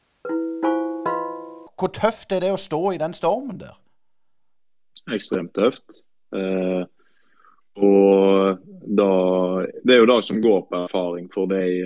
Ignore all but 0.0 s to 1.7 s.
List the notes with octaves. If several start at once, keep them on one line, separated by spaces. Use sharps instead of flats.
E4 B4
E4 F4 C5 F5 G#5 C#6
F4 B4 D#5 F5 B5 C6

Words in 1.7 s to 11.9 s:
Hvor tøft er det å stå i den stormen der? Ekstremt tøft. Eh, og da, Det er jo det som går på erfaring for de